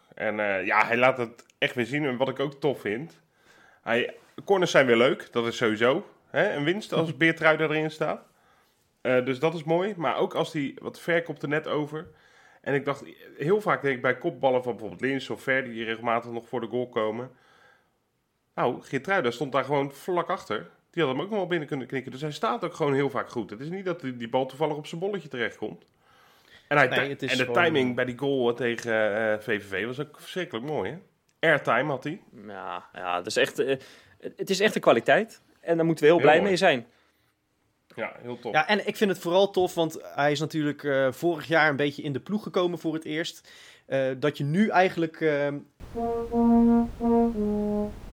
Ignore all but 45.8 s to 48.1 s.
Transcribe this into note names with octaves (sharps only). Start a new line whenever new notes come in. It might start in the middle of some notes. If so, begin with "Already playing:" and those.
A#3
A#3
A#3
G#3